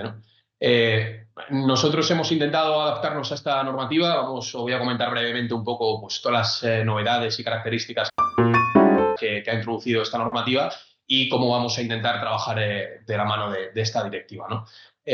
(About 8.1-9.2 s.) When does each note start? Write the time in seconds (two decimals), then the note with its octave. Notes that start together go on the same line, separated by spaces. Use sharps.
8.18 D6
8.38 A#2
8.54 C#6 A6 D#7
8.75 G3 G#3 C#4 D#4 E4 F#4
8.95 A4 C5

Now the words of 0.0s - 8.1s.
¿no? Eh, nosotros hemos intentado adaptarnos a esta normativa. Vamos, os voy a comentar brevemente un poco pues, todas las eh, novedades y características